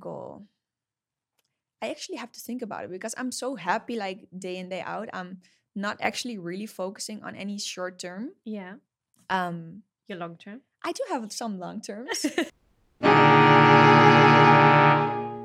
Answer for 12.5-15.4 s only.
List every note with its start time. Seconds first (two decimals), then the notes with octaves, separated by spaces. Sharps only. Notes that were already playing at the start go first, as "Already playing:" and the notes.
13.03 A#2 D3 D#3 G#4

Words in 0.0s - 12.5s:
goal i actually have to think about it because i'm so happy like day in day out i'm not actually really focusing on any short term Yeah, um your long term. i do have some long terms